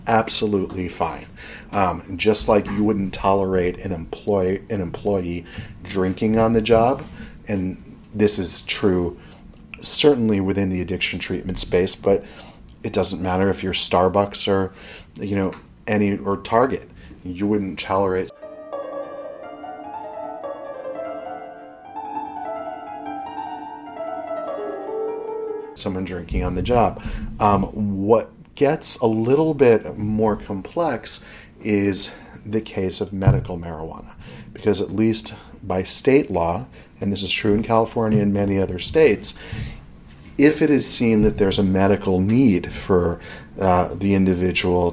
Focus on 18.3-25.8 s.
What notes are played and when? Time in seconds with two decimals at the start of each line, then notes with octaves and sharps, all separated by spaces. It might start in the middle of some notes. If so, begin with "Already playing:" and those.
Already playing: D5
18.42 D#5
18.73 C#5
18.82 C5
18.93 C#5
19.03 D5
19.24 D#5
19.43 F5
19.63 F#5
19.84 G#5
19.94 A5
20.04 D#5
20.13 E5
20.24 F#5
20.43 C#5
20.64 D5
20.74 C5
20.84 C5
20.95 E5
21.05 F5
21.25 F#5
21.85 G5
21.96 A5
22.05 G#5
22.15 A5
22.25 G5
22.36 F#5
22.45 E5
22.56 F5
22.66 F#5
22.87 G#5
23.06 G5
23.26 A#5
23.37 A5
23.46 F#5
23.86 F5
23.96 E5
24.07 F#5
24.17 F5
24.27 E5
24.36 D#5
24.47 C#5
24.57 G#4
24.67 G4
24.87 A4
25.08 A#4
25.27 A4
25.47 G#4